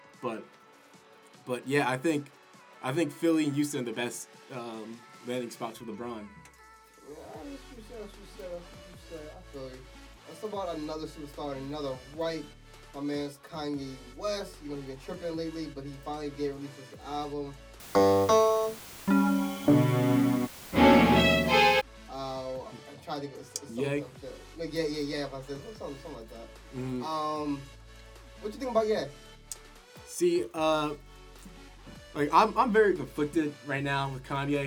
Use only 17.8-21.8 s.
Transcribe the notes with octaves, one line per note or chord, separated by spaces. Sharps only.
G2
A3
G3 C#4
B2 D3
D#2 B2 F3 A3 C#4 D4
E5
G#4 A4 C5